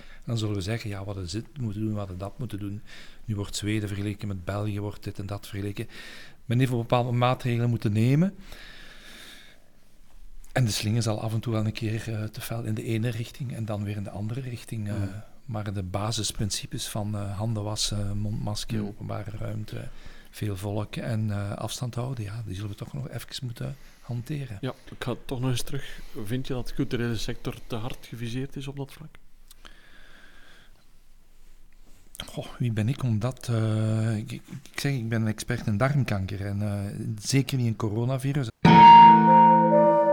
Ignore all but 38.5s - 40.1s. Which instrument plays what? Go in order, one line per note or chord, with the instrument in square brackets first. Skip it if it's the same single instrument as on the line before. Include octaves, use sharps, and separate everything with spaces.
[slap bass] E3 A3 [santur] A#4 F#5 A#5
[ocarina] C5
D5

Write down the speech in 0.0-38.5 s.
dan zullen we zeggen, ja, wat is dit moeten doen, wat we dat moeten doen. Nu wordt Zweden vergeleken met België, wordt dit en dat vergeleken. Men heeft bepaalde maatregelen moeten nemen. En de slinger zal af en toe wel een keer uh, te fel in de ene richting en dan weer in de andere richting. Uh, mm. Maar de basisprincipes van uh, handen wassen, mondmasker, mm. openbare ruimte, veel volk en uh, afstand houden, ja, die zullen we toch nog even moeten hanteren. Ja, ik ga toch nog eens terug. Vind je dat de culturele sector te hard geviseerd is op dat vlak? Goh, wie ben ik om dat... Uh, ik, ik, zeg, ik ben een expert in darmkanker. En uh, zeker niet een coronavirus.